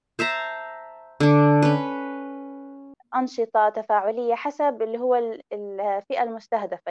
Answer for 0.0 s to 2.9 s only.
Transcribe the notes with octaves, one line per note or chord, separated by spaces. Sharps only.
C5 E5 A5 A#5
D3 D4
C#4 B4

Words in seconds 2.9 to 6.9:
أنشطة تفاعلية حسب اللي هو الفئة المستهدفة.